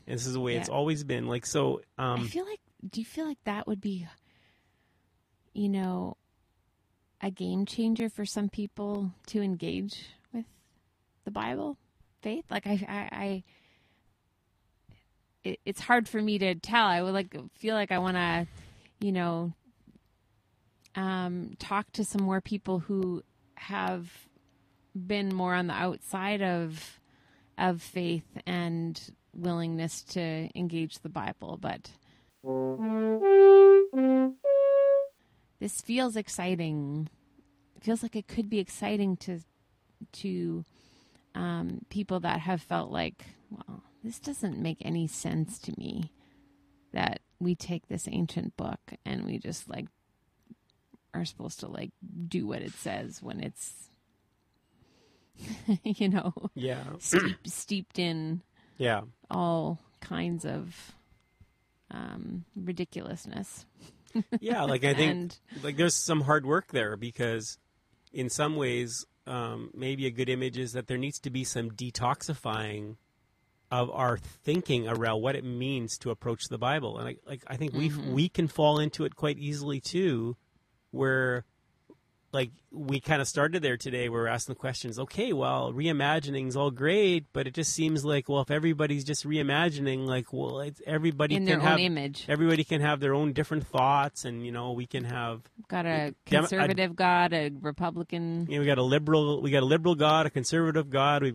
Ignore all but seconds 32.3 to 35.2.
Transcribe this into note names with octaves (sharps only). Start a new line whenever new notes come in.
C3
A3
G4
C4
C#5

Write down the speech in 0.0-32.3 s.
this is the way it's always been like so I um feel like. Do you feel like that would be, you know, a game changer for some people to engage with the Bible, faith? Like I, I, I it, it's hard for me to tell. I would like feel like I want to, you know, um, talk to some more people who have been more on the outside of of faith and willingness to engage the Bible, but